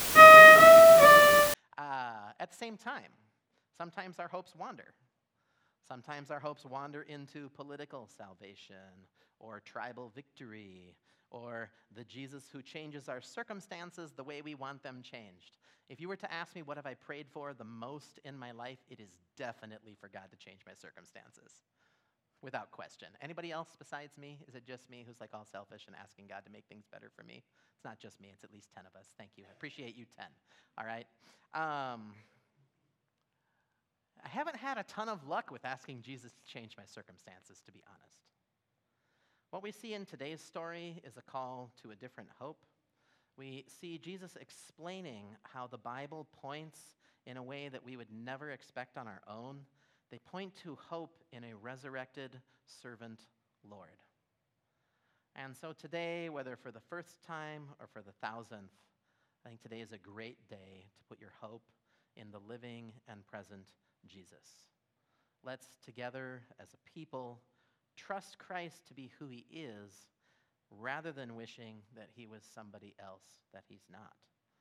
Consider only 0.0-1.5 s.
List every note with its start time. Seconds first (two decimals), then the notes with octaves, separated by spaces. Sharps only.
0.17 D#5
0.58 E5
1.00 D5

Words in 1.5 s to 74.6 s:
Uh, at the same time, sometimes our hopes wander. Sometimes our hopes wander into political salvation or tribal victory or the Jesus who changes our circumstances the way we want them changed. If you were to ask me what have I prayed for the most in my life, it is definitely for God to change my circumstances without question. Anybody else besides me? Is it just me who's like all selfish and asking God to make things better for me? It's not just me, it's at least 10 of us. Thank you. I appreciate you 10. All right. Um, I haven't had a ton of luck with asking Jesus to change my circumstances, to be honest. What we see in today's story is a call to a different hope. We see Jesus explaining how the Bible points in a way that we would never expect on our own they point to hope in a resurrected servant Lord. And so today, whether for the first time or for the thousandth, I think today is a great day to put your hope in the living and present Jesus. Let's together as a people trust Christ to be who he is rather than wishing that he was somebody else that he's not.